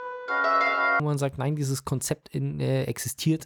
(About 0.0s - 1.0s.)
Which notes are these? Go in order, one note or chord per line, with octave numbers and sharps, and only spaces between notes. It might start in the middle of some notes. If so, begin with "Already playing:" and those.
Already playing: B4
C#4 F#4 B4 D#5 F5
E5
F5
C#4 F#4 B4 D#5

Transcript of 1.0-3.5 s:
man sagt, nein, dieses Konzept in, äh, existiert